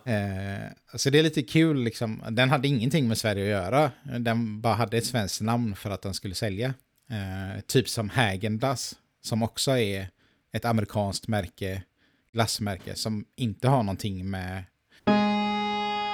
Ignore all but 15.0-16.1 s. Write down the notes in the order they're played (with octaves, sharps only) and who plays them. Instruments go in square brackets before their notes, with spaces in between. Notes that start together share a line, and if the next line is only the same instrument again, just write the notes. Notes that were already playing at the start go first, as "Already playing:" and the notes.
[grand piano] G#3 [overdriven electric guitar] G#4